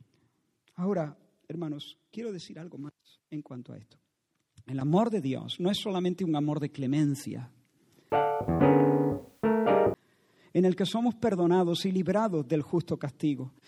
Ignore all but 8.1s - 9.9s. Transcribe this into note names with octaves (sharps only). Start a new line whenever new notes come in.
A4 D5 F5 F#5
E2
D3 B3 C#4 G#4 A#4
A3 A#4
G3 D#4 G#4 A#4 D5 F5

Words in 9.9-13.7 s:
en el que somos perdonados y librados del justo castigo.